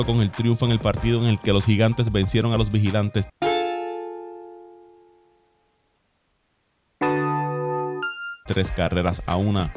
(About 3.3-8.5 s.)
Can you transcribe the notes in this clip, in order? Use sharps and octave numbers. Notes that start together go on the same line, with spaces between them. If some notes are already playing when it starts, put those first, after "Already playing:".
F4 G#4 A4
D3 F#4 B4 A5 D#6
F6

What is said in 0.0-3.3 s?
con el triunfo en el partido en el que los gigantes vencieron a los vigilantes